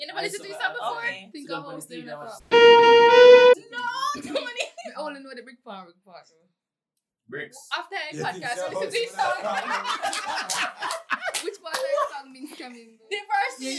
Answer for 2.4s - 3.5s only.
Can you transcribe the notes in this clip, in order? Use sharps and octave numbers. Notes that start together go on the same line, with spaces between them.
A#4
A#4
B4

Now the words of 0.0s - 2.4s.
You never listened to this song before? Okay. Think Sit of down on house the there TV in and the watch top.